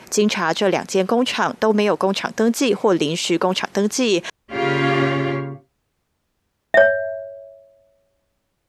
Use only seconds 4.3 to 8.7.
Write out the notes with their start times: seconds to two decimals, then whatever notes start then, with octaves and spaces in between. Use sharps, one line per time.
4.52 A#2 C#3 F4 G4 C#5 F5
6.74 C#5 E5